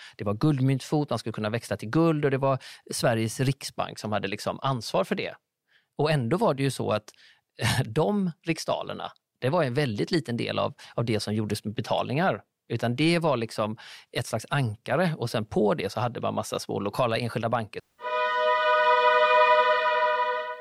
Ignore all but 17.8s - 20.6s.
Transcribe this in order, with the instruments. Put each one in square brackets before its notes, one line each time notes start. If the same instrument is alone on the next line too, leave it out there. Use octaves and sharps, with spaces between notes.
[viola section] B4 D#5